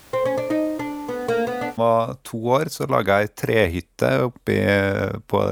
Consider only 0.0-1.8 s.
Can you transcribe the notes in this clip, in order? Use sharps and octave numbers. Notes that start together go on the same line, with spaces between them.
C4
C#4
D4
D#4
D4
B3
A#3
B3
D4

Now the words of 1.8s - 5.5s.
var to år, så laga jeg ei trehytte oppi, på